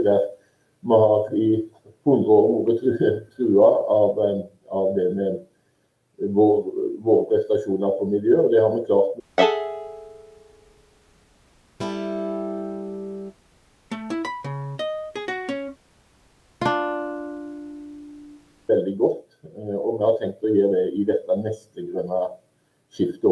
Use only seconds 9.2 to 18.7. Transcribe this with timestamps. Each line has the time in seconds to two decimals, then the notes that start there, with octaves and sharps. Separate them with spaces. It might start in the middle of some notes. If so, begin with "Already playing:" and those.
9.38 G#4 A4 D#5 E5 F#5
11.80 G3 E4 G4 A4
13.91 A3
14.10 E4
14.25 B5
14.44 C#3
14.79 D#5
15.16 G#4
15.28 F#4
15.49 C#4
16.61 D4 F4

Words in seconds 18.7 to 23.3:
veldig godt. Eh, og vi har tenkt å gjøre det i dette neste grønne skiftet